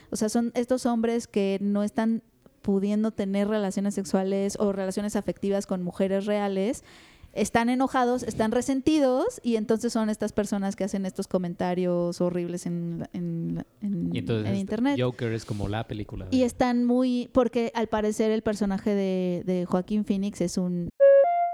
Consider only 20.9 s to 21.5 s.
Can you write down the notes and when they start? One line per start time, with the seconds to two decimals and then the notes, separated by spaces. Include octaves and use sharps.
21.00 C#5
21.24 F5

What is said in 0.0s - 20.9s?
O sea, son estos hombres que no están pudiendo tener relaciones sexuales o relaciones afectivas con mujeres reales. Están enojados, están resentidos y entonces son estas personas que hacen estos comentarios horribles en, en- en- Y entonces en este, internet. Joker es como la película. de- Y están muy, porque al parecer el personaje de, de Joaquín Phoenix es un,